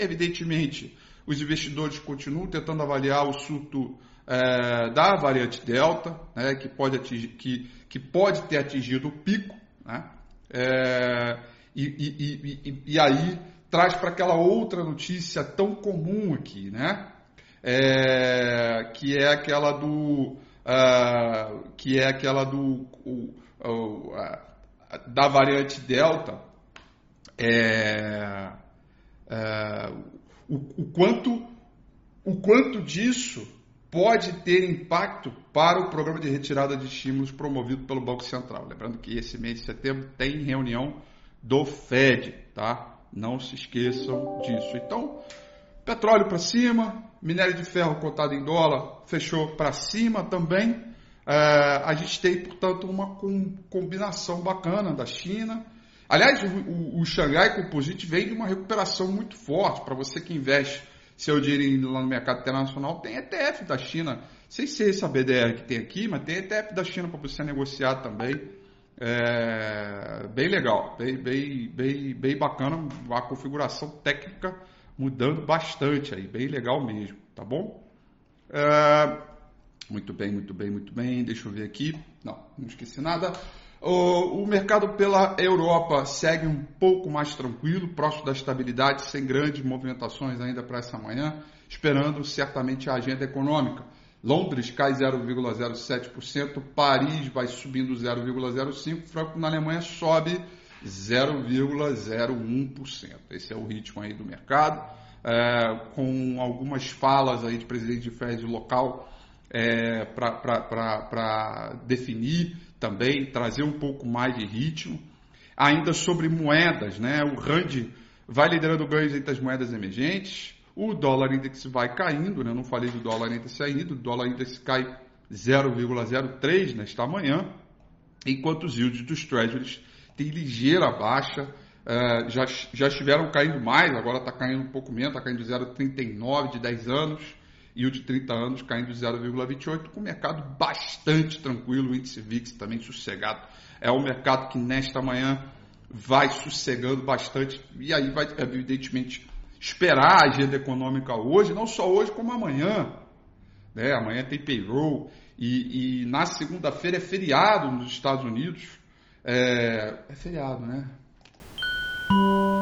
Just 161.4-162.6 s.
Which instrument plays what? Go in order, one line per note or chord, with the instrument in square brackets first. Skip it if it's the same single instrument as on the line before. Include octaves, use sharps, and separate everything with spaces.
[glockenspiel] F#6 G7
[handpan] G3 [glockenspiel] B5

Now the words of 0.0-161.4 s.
Evidentemente, os investidores continuam tentando avaliar o surto é, da variante Delta, né, que, pode atingir, que, que pode ter atingido o pico, né, é, e, e, e, e, aí traz para aquela outra notícia tão comum aqui, né, é, que é aquela do uh, que é aquela do uh, uh, da variante Delta. É, é o, o, quanto, o quanto disso pode ter impacto para o programa de retirada de estímulos promovido pelo Banco Central. Lembrando que esse mês de setembro tem reunião do Fed, tá? Não se esqueçam disso. Então, petróleo para cima, minério de ferro cotado em dólar fechou para cima também. É, a gente tem, portanto, uma com, combinação bacana da China Aliás, o, o, o Xangai Composite vem de uma recuperação muito forte para você que investe seu dinheiro lá no mercado internacional. Tem ETF da China, sem ser essa BDR que tem aqui, mas tem ETF da China para você negociar também. É, bem legal, bem, bem, bem, bem bacana, a configuração técnica mudando bastante aí, bem legal mesmo, tá bom? É, muito bem, muito bem, muito bem. Deixa eu ver aqui. Não, não esqueci nada. O, o, mercado pela Europa segue um pouco mais tranquilo, próximo da estabilidade, sem grandes movimentações ainda para essa manhã, esperando certamente a agenda econômica. Londres cai 0,07%, Paris vai subindo 0,05%, Franco na Alemanha sobe 0,01%. Esse é o ritmo aí do mercado, é, com algumas falas aí de presidente de Fed local é, para definir também, trazer um pouco mais de ritmo. Ainda sobre moedas, né? o RAND vai liderando ganhos entre as moedas emergentes, o dólar index vai caindo, né? não falei do dólar index ainda, o dólar index cai 0,03 nesta manhã, enquanto os yields dos treasuries têm ligeira baixa, uh, já, já estiveram caindo mais, agora está caindo um pouco menos, está caindo 0,39 de 10 anos, e o de 30 anos caindo 0,28, com o mercado bastante tranquilo, o índice VIX também sossegado. É um mercado que nesta manhã vai sossegando bastante, e aí vai, evidentemente, esperar a agenda econômica hoje, não só hoje, como amanhã. Né? Amanhã tem payroll, e, e na segunda-feira é feriado nos Estados Unidos. É, é feriado, né?